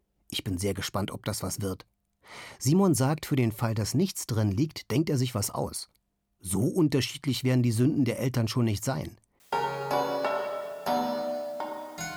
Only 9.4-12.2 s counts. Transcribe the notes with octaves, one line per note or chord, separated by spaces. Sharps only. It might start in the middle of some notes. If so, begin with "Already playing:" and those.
C#3 A#4
C#4 F#4 B4 D5
A4 D#5 E5
A3 B3 D#4 D5
D#4
F4 F#5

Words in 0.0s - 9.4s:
Ich bin sehr gespannt, ob das was wird. Simon sagt, für den Fall, dass nichts drin liegt, denkt er sich was aus. So unterschiedlich werden die Sünden der Eltern schon nicht sein.